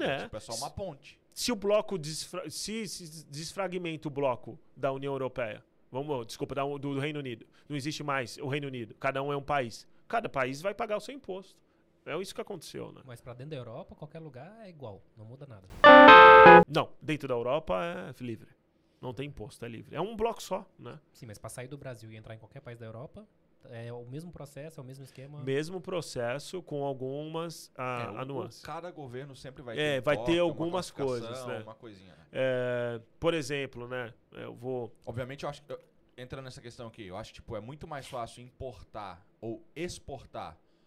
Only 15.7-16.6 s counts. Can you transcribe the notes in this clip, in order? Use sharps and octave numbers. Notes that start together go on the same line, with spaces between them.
C4 D4 D5
A4 C5 C6 D#6
F3 G#4 B4 G#5